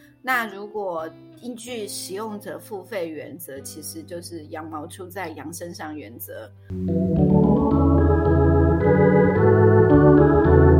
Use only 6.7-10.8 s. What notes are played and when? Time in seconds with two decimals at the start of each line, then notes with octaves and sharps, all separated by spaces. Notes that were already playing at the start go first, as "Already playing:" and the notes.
Already playing: F#2
6.88 E3
7.16 D2 D3 F#3
7.30 F#3 A3
7.43 G#3 B3
7.57 A3 C#4
7.71 E2 D3 C#4 E4
7.98 E4 G#4
8.25 E2 C#3 E3
8.80 F#2 D3 G#4 B4
9.35 G#2 E3 F#4 A4
9.90 D2 D3 D4 F#4
10.18 E4 G#4
10.45 E2 C#3 E3 F#4 A4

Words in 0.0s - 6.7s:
那如果依据使用者付费原则，其实就是羊毛出在羊身上原则。